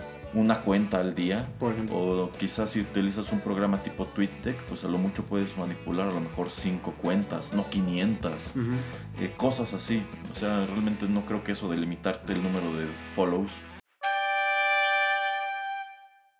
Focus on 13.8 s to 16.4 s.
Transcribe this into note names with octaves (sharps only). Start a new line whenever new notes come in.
D5 G5